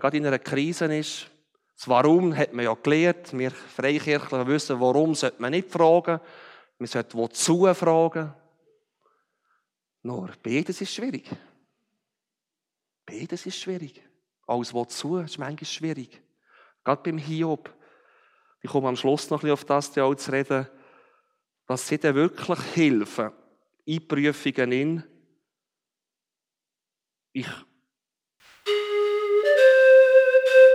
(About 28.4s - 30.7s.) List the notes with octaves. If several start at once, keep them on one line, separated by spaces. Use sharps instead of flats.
G#4
D5
C5
C5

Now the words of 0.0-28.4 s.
gerade in einer Krise ist. Das Warum hat man ja gelernt. Wir Freikirchler wissen, warum sollte man nicht fragen. Man sollte wozu fragen. Nur, beides ist schwierig. Beides ist schwierig. Alles wozu ist manchmal schwierig. Gerade beim Hiob. Ich komme am Schluss noch ein bisschen auf das auch zu reden. Was sie denn wirklich helfen in Prüfungen in. Ich,